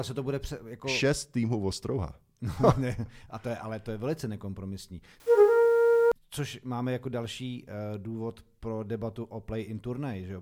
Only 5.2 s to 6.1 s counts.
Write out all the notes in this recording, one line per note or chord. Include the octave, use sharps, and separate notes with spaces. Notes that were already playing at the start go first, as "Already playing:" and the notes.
A#4
G#4
A#4